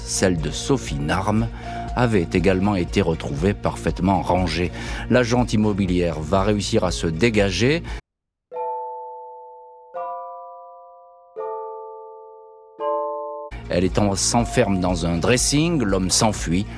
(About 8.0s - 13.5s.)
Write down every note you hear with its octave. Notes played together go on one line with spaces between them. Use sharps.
B4 E5 A5
C5 F5 B5 D6
A4 C5 E5 A5 D6
E4 A4 D5 A5 C6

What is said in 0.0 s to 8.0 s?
Celle de Sophie Narme avait également été retrouvée parfaitement rangée. L'agente immobilière va réussir à se dégager.